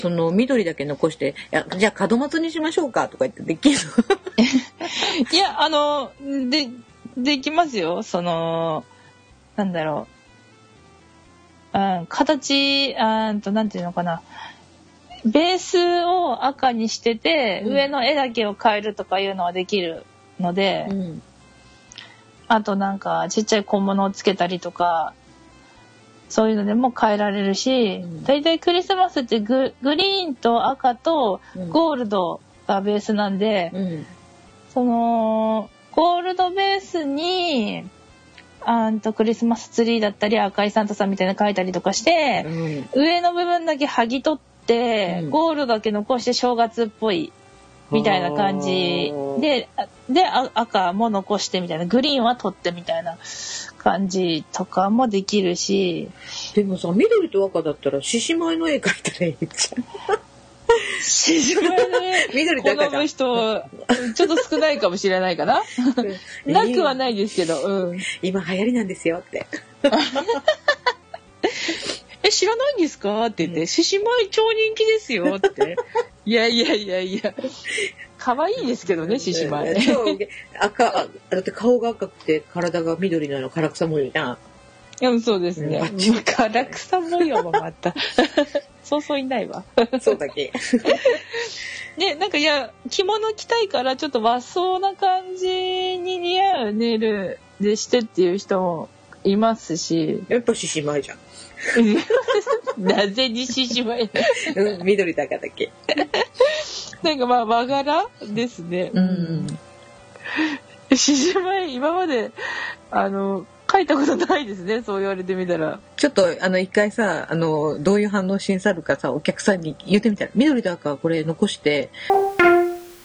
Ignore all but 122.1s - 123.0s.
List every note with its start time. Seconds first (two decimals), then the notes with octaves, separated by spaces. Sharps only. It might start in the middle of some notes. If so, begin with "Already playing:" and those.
Already playing: G4
122.39 F4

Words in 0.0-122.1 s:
その緑だけ残して「いやじゃあ門松にしましょうか」とか言ってできる。いやあのでできますよ。そのなんだろう、うん、形うんとなんていうのかな。ベースを赤にしてて、うん。上の絵だけを変えるとかいうのはできるので、うん。あとなんかちっちゃい小物をつけたりとか、そういうのでも変えられるしうん、だいたいクリスマスってググリーンと赤とうん。ゴールドがベースなんで、うん。その、ゴールドベースに、あんとクリスマスツリーだったり赤いサンタさんみたいなの描いたりとかして、うん。上の部分だけ剥ぎ取って、うん。ゴールドだけ残して正月っぽいみたいな感じ。で、あ。で、あ赤も残してみたいな、グリーンは取ってみたいな感じとかもできるし、でもさ緑と赤だったら獅子舞の絵描いたらいいじゃん。獅子舞の絵。緑と好む人、ちょっと少ないかもしれないかな。なくはないですけど、うん。今流行りなんですよってえ、知らないんですか？って言って、獅子舞超人気ですよって。いやいやいやいや。可愛いですけどね、獅子舞。超赤あだって顔が赤くて体が緑の唐草模様じゃんうん、そうですね。唐草模様もまた。そうそういないわ。そうだけね、なんかいや、着物着たいからちょっと和装な感じに似合うネイルでしてっていう人もいますし、やっぱ獅子舞じゃん。なぜに獅子舞？うん緑と赤だけ。なんかまあ和柄ですね。うん。獅子舞今まで、あの、書いたことないですね、そう言われてみたら。ちょっとあの一回さあのどういう反応しんさるかさお客さんに言ってみたら緑と赤はこれ残して